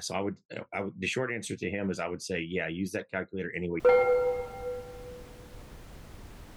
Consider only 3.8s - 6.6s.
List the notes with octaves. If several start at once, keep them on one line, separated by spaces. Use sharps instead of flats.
B4 G5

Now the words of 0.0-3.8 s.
So I would, I would. The short answer to him is I would say, yeah, use that calculator any way